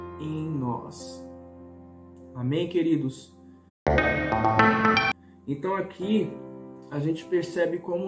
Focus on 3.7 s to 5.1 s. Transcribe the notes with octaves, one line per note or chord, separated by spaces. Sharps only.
D2
D#4
A2
A2
A3
A3
G5